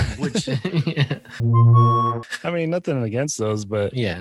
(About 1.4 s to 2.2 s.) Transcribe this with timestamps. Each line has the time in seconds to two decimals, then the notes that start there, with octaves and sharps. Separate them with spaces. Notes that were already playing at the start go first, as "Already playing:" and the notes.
Already playing: A#2
1.54 C6
1.74 C#6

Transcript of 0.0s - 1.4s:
Which yeah,